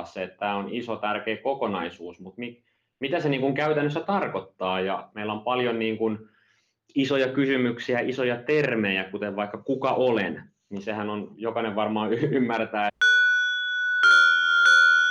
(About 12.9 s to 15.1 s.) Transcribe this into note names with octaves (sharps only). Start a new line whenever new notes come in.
F#6
F6
F#6
F#6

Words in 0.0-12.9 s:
se, että tämä on iso tärkeä kokonaisuus, mutta mi, mitä se niin kuin käytännössä tarkoittaa? Ja meillä on paljon niin kuin isoja kysymyksiä, isoja termejä, kuten vaikka kuka olen, niin sehän on, jokainen varmaan ymmärtää,